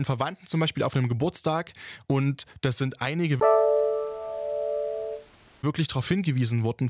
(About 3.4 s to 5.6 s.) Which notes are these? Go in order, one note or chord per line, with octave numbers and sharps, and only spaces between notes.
A4 D5 E5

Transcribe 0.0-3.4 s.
Verwandten, zum Beispiel auf einem Geburtstag. Und das sind einige